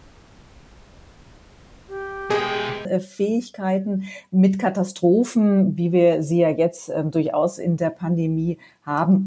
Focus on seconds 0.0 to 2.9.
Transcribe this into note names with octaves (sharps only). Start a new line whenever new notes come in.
G4
B2 G#3 G#4 G5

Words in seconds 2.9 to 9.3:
äh, Fähigkeiten mit Katastrophen, wie wir sie ja jetzt ähm, durchaus in der Pandemie haben,